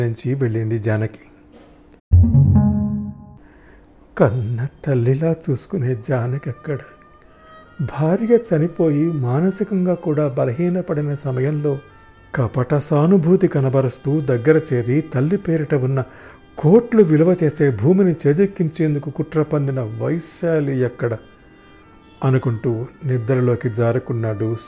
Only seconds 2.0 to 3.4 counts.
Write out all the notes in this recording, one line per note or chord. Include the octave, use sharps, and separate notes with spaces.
F2
A#3
C#3
G2
G#3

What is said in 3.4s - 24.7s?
కన్న తల్లిలా చూసుకునే జానకి అక్కడ భార్య చనిపోయి మానసికంగా కూడా బలహీనపడిన సమయంలో కపట సానుభూతి కనబరుస్తూ దగ్గర చేరి తల్లి పేరిట ఉన్న కోట్లు విలువ చేసే భూమిని చేజెక్కించేందుకు కుట్ర పొందిన వైశాలి ఎక్కడ? అనుకుంటూ నిద్రలోకి జారుకున్నాడు